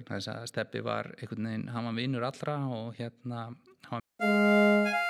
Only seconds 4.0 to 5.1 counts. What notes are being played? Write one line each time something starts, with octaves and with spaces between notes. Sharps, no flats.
G#3 F5
G#5
F5